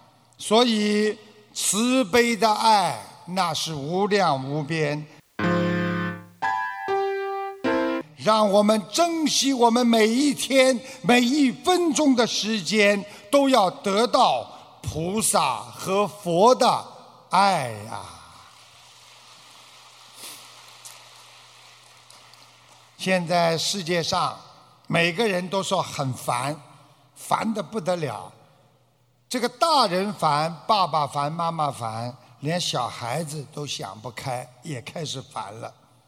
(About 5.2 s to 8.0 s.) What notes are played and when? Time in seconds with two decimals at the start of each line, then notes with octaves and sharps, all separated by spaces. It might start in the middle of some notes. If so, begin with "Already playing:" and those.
5.39 G#2 F3
6.42 G5 A5 B5 G#6
6.88 G4 G5
7.64 C4 E4 A#4 C5 A5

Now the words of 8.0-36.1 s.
让我们珍惜我们每一天每一分钟的时间，都要得到菩萨和佛的爱呀！现在世界上每个人都说很烦，烦的不得了。这个大人烦，爸爸烦，妈妈烦，连小孩子都想不开，也开始烦了。